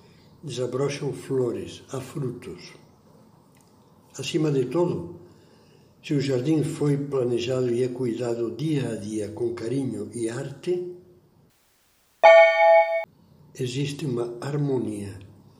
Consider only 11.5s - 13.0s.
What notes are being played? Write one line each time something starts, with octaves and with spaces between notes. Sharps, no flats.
E5 G#5 C#7